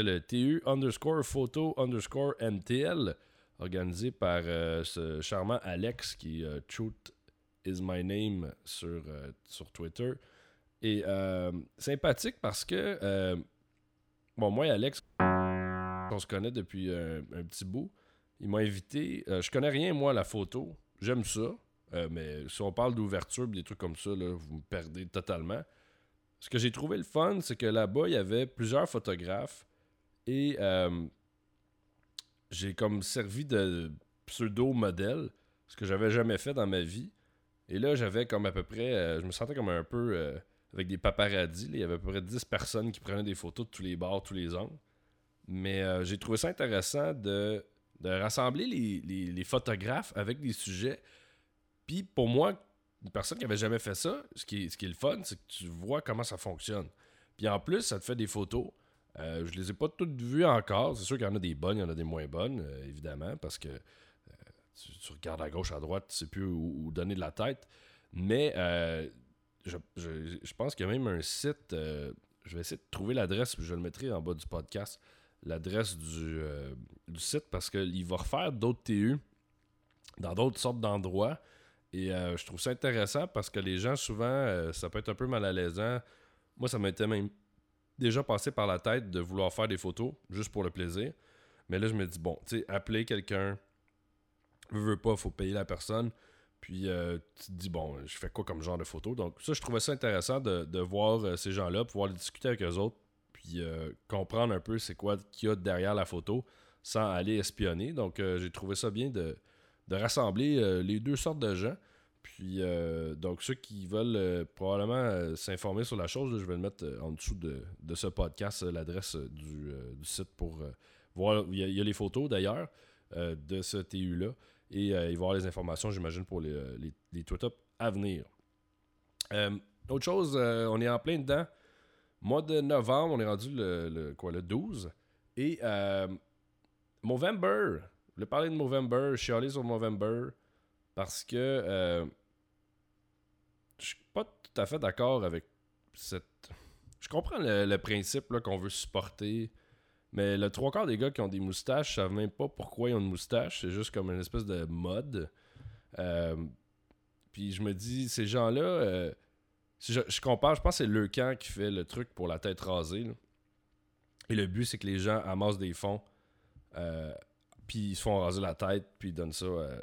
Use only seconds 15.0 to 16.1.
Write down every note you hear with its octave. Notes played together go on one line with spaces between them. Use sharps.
F#2